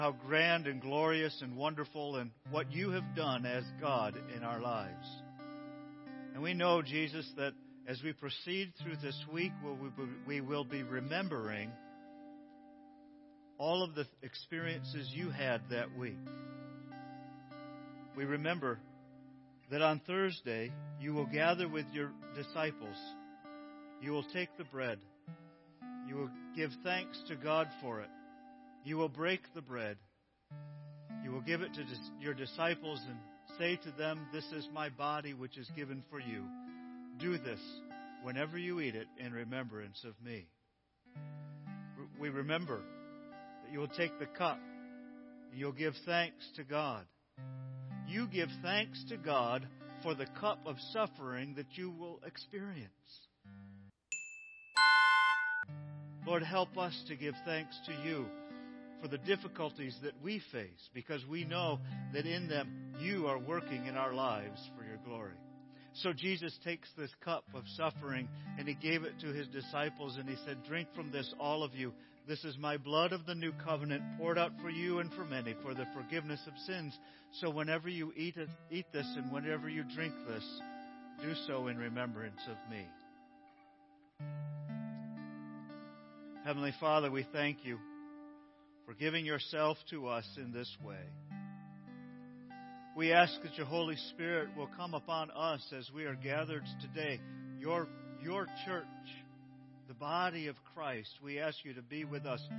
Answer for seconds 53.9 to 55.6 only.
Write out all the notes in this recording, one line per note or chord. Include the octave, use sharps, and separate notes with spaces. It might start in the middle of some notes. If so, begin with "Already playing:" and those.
E7
A5 C6 F#6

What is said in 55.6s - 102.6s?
Lord, help us to give thanks to you for the difficulties that we face because we know that in them you are working in our lives for your glory. So Jesus takes this cup of suffering and he gave it to his disciples and he said, Drink from this, all of you. This is my blood of the new covenant poured out for you and for many for the forgiveness of sins. So whenever you eat it, eat this and whenever you drink this, do so in remembrance of me. Heavenly Father, we thank you for giving yourself to us in this way. We ask that your Holy Spirit will come upon us as we are gathered today, your, your church, the body of Christ. We ask you to be with us